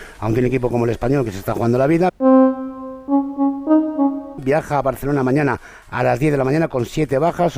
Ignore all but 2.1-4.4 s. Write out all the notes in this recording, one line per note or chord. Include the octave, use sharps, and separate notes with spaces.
C4
C#4
C#4
D#4
C#4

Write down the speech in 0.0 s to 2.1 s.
aunque un equipo como el español que se está jugando la vida.